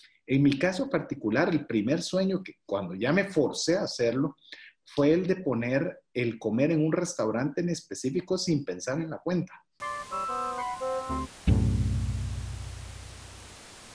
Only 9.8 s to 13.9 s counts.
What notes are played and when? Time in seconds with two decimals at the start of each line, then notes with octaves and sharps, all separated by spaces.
9.81 D5 C6
10.12 G3 C#5 E6
10.28 B3 C5
10.58 F#5 B5 C6
10.81 C4 C5
11.09 D2 C3 C6
11.47 B1 F#2 A2 C3